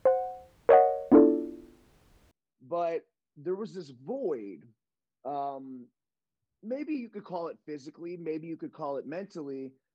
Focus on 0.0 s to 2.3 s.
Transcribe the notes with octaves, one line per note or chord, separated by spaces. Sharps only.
C5 F#5
A#4 C#5 D#5 F#5
B3 D4 E4 F4 A4 D5